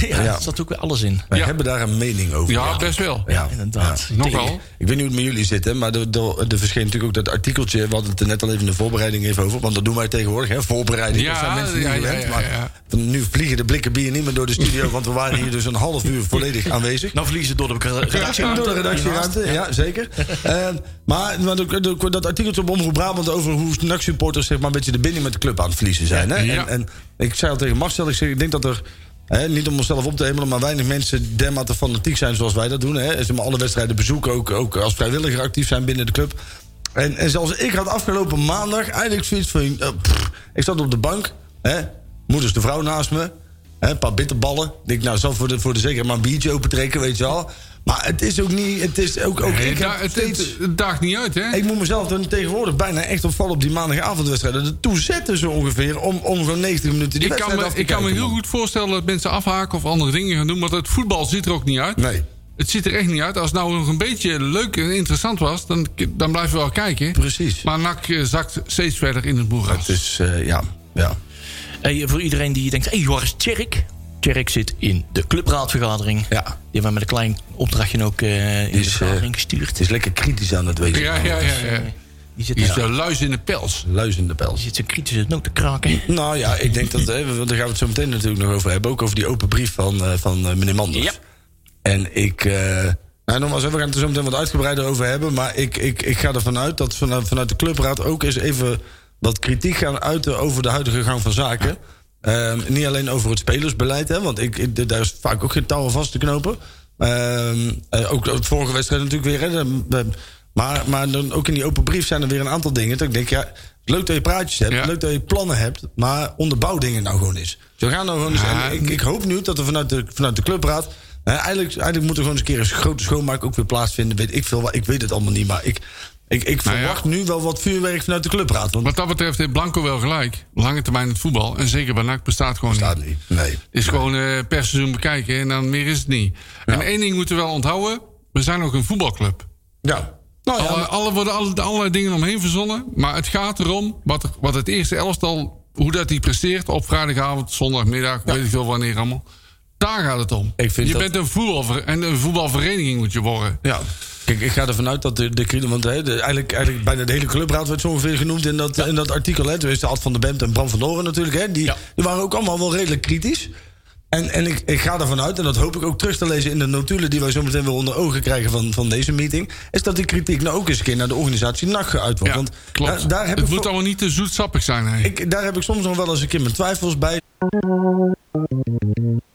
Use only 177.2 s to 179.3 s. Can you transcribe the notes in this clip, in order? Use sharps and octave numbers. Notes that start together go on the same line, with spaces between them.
F#3
G#3
F#3
D#3
C3
A#2
G#2
A#2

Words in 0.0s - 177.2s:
Ja, Ja. er zat ook weer alles in. Wij Ja. hebben daar een mening over. Ja, best wel. Ja, inderdaad. Nogal. Ik weet niet hoe het met jullie zit, hè, maar er, er, er verscheen natuurlijk ook dat artikeltje. We hadden het er net al even in de voorbereiding even over. Want dat doen wij tegenwoordig, hè? Voorbereiding. Ja, dat zijn mensen ja, gewend. ja, maar nu vliegen de blikken bier niet meer door de studio. want we waren hier dus een half uur volledig aanwezig. Nou verliezen door de redactie. Door de redactieruimte, ja, zeker. Eh, maar dat artikeltje op Omroep Brabant over hoe NAC-supporters zeg maar, een beetje de binding met de club aan het verliezen zijn. Hè? Ja. En, en ik zei al tegen Marcel, ik, zeg, ik denk dat er, niet om onszelf op te hemelen, maar weinig mensen dermate fanatiek zijn zoals wij dat doen. Maar, alle wedstrijden bezoeken, ook, ook als vrijwilliger actief zijn binnen de club. En, en zelfs ik had afgelopen maandag eigenlijk zoiets van... pff, ik zat op de bank, hè, moeders de vrouw naast me... Hè, een paar bitterballen. Ik denk, nou, zal voor de, voor de zekerheid maar een biertje opentrekken, weet je wel. Maar het is ook niet... Het is ook, ook Nee, ik, da- heb het, steeds, het, het daagt niet uit, hè? ik moet mezelf dan tegenwoordig bijna echt opvallen op die maandagavondwedstrijden. Ertoe zetten zo ongeveer om, om zo'n 90 minuten die Ik kan, wedstrijd me, af te ik kan me heel man. goed voorstellen dat mensen afhaken of andere dingen gaan doen. Want het voetbal ziet er ook niet uit. Nee, Het ziet er echt niet uit. Als het nou nog een beetje leuk en interessant was, dan, dan blijven we wel kijken. precies. Maar NAC eh, zakt steeds verder in het moeras. het is, eh, ja, ja. Hey, voor iedereen die denkt, hé, hey, waar is Tjerk? Tjerk zit in de clubraadvergadering. Ja. Die hebben we met een klein opdrachtje ook eh, in Die de is, vergadering eh, gestuurd. Het is lekker kritisch aan het wezen. Ja, ja, ja. ja. Die zit, Die is ja, de luis in de pels. Die pels. zit zijn kritische noot te kraken. Nou ja, ik denk dat... Hè, we- daar gaan we het zo meteen natuurlijk nog over hebben. Ook over die open brief van, eh, van eh, meneer Manders. Ja. En ik... eh nou, nogmaals, we gaan het er zo meteen wat uitgebreider over hebben. Maar ik, ik, ik ga ervan uit dat vanuit, vanuit de clubraad ook eens even wat kritiek gaan uiten over de huidige gang van zaken. Ehm, niet alleen over het spelersbeleid, hè, want ik, ik- daar is vaak ook geen touw aan vast te knopen. Eh, ook vorige wedstrijd natuurlijk weer. Hè, maar, maar dan ook in die open brief zijn er weer een aantal dingen. Dat ik denk, ja, leuk dat je praatjes hebt, Ja. leuk dat je plannen hebt, maar onderbouw dingen nou gewoon eens. Zo gaan nou gewoon eens. Ja. ik, ik hoop nu dat er vanuit de, vanuit de clubraad. eigenlijk, eigenlijk moet er gewoon eens een keer een grote schoonmaak ook weer plaatsvinden. Weet ik veel, ik weet het allemaal niet, maar ik, ik, ik Nou ja. verwacht nu wel wat vuurwerk vanuit de clubraad. Want Wat dat betreft heeft Blanco wel gelijk. Lange termijn het voetbal. En zeker bij NAC bestaat gewoon staat niet. niet. Nee. Is gewoon eh, per seizoen bekijken en dan meer is het niet. En één ding moeten we wel onthouden. We zijn ook een voetbalclub. Ja. Nou ja, alle, maar- alle worden alle, allerlei dingen omheen verzonnen. Maar het gaat erom wat, er- wat het eerste elftal, hoe dat die presteert op vrijdagavond, zondagmiddag, weet ik veel wanneer allemaal. Daar gaat het om. Ik vind je dat- bent een voetbalver en een voetbalvereniging moet je worden. ja. Kijk, ik ga ervan uit dat de, de kritiek... Want hè, de, eigenlijk, eigenlijk bijna de hele clubraad werd zo ongeveer genoemd in dat, in dat artikel. Hè. De Ad van der Bemt en Bram van Doren natuurlijk. Hè, die, Ja. die waren ook allemaal wel redelijk kritisch. En, en ik, ik ga ervan uit, en dat hoop ik ook terug te lezen in de notulen die wij zo meteen weer onder ogen krijgen van, van deze meeting. Is dat die kritiek nou ook eens een keer naar de organisatie NAC geuit wordt. Ja, Want klopt. Daar, daar heb het ik moet allemaal niet te zoetsappig zijn. Ik, daar heb ik soms nog wel eens een keer mijn twijfels bij.